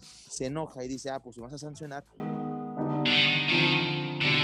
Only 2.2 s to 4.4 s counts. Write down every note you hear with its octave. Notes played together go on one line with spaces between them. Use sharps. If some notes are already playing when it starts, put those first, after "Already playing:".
Already playing: D#3 G#3 B3
D3 G3 B3 D#4
D3
D#3
D3 D#3 F3 C4 D#4
B2 D3 G3 D4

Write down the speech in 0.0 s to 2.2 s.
se enoja y dice, ah, pues si vas a sancionar,